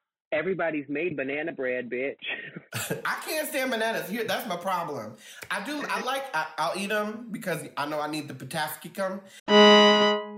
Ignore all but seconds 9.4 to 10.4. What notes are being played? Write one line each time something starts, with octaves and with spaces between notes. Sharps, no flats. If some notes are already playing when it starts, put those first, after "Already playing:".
G#3 B5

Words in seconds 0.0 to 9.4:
Everybody's made banana bread, bitch. I can't stand bananas. Here, that's my problem. I do. I like. I, I'll eat them because I know I need the potassium,